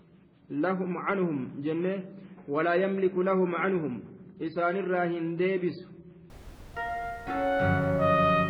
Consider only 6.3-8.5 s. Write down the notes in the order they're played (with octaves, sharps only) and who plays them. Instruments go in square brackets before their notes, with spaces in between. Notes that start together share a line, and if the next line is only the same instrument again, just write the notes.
[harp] A#4 [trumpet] F5
[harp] C#4 F4 A4 [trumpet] F#5
[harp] G1 F#2 F3
[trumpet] D#5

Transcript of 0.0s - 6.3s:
لهم عنهم جنة ولا يملك لهم عنهم. إسان الراهن ديبس.